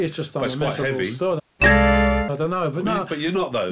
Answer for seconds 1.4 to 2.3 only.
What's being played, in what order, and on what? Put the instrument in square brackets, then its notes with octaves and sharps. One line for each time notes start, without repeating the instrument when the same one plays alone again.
[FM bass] C2 [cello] G#3 F5 [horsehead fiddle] A4 D5 [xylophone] G#6 A#6 E7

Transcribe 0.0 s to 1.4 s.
it's just I'm it's quite heavy. sod.